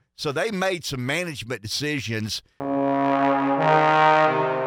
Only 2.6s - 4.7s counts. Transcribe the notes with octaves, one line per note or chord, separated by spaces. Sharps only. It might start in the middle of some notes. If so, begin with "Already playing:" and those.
Already playing: C#3
D#3
C3